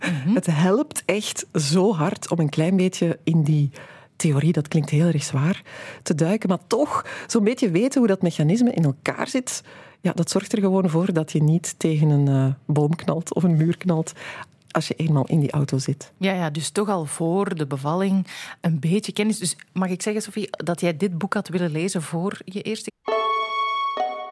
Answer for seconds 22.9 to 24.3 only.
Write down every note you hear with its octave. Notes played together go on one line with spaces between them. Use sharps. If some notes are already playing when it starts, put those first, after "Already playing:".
A4 E5 C#6
D#5 F#5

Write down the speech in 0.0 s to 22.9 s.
Mm-hmm. Het helpt echt zo hard om een klein beetje in die theorie, dat klinkt heel erg zwaar, te duiken, maar toch zo'n beetje weten hoe dat mechanisme in elkaar zit. Ja, dat zorgt er gewoon voor dat je niet tegen een uh, boom knalt of een muur knalt als je eenmaal in die auto zit. Ja, ja, dus toch al voor de bevalling een beetje kennis. Dus mag ik zeggen, Sophie, dat jij dit boek had willen lezen voor je eerste